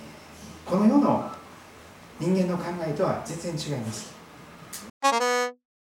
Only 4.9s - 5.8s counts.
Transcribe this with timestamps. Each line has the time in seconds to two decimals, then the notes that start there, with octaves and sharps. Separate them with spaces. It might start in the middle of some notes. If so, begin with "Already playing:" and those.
5.04 C#4
5.12 A#3
5.20 B3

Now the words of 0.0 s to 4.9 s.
この世の人間の考えとは全然違います。